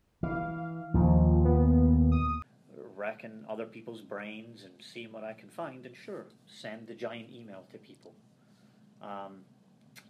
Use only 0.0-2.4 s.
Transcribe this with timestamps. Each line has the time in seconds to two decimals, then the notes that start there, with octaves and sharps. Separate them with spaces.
0.23 E3 F5
0.94 D#2 A#2 F3
1.45 B3
2.12 D#6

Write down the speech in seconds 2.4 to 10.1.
racking other people's brains and seeing what I can find, and sure, send the giant email to people. Um,